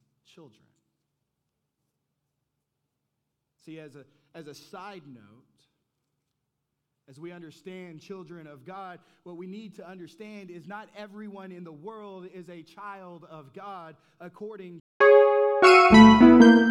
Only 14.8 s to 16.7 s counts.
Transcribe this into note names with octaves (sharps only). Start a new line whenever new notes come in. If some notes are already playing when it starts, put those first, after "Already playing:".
G#4 C#5
F#4 F5 C#6 E6 C#7 D#7
G1 A3 B5
B3 E4
A#3 G6